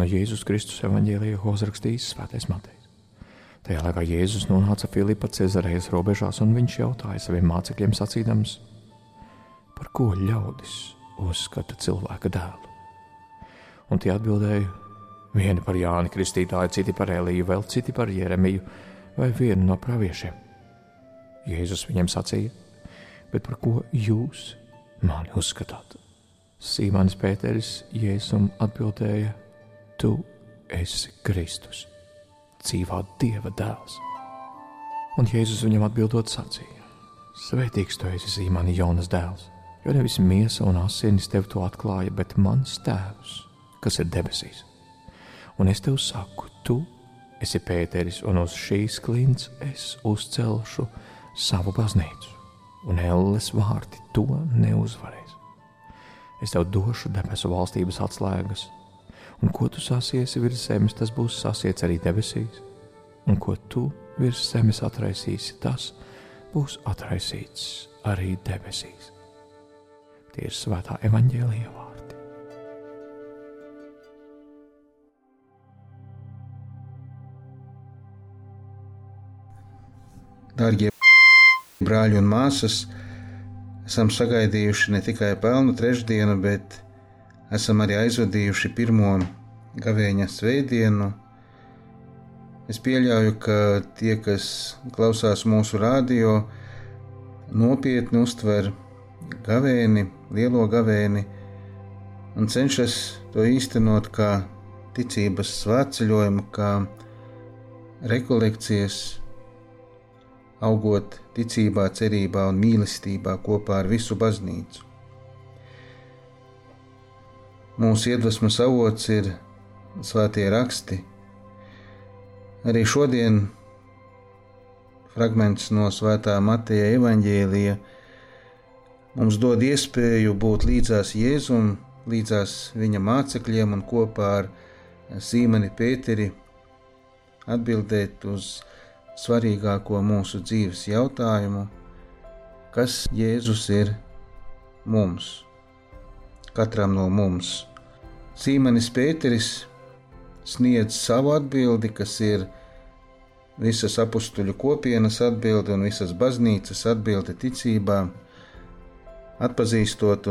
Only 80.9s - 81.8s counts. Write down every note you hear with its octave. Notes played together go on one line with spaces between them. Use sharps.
C6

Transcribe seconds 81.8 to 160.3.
brāļi un māsas, esam sagaidījuši ne tikai pelnu trešdienu, bet esam arī aizvadījuši pirmo gavēņa svētdienu. Es pieļauju, ka tie, kas klausās mūsu radio, nopietni uztver gavēni, lielo gavēni un cenšas to īstenot kā ticības svētceļojumu, kā rekolekcijas augot ticībā, cerībā un mīlestībā kopā ar visu baznīcu. Mūsu iedvesmas avots ir svētie raksti. Arī šodien fragments no svētā Mateja evaņģēlija mums dod iespēju būt līdzās Jēzum, līdzās viņa mācekļiem un kopā ar Sīmeni Pēteri atbildēt uz svarīgāko mūsu dzīves jautājumu, kas Jēzus ir mums, katram no mums. Sīmenis Pēteris sniedz savu atbildi, kas ir visas apstuļu kopienas atbilde un visas baznīcas atbilde ticībā, atpazīstot